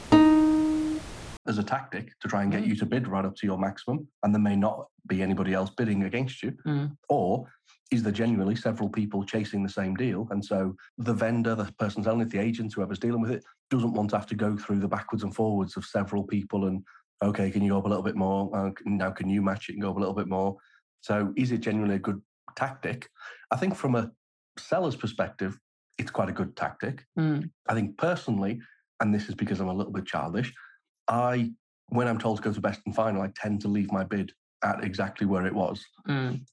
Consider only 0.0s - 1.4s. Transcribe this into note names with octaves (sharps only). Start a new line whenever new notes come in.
D#4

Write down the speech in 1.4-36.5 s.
as a tactic to try and get Mm. you to bid right up to your maximum? And there may not be anybody else bidding against you. Mm. Or is there genuinely several people chasing the same deal? And so the vendor, the person selling it, the agent, whoever's dealing with it, doesn't want to have to go through the backwards and forwards of several people and, okay, can you go up a little bit more? Uh, now, can you match it and go up a little bit more? So is it genuinely a good tactic? I think from a seller's perspective, it's quite a good tactic. Mm. I think personally, and this is because I'm a little bit childish, I, when I'm told to go to best and final, I tend to leave my bid at exactly where it was Mm.